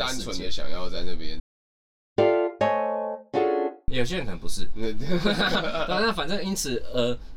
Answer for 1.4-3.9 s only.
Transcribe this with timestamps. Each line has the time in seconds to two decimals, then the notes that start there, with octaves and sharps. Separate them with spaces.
2.18 F4 G4 A4 D5 E5 F5
2.61 A3 C5 C#5 D#5 G#5
3.34 C#4 D4 F4 F#4 G#4 A4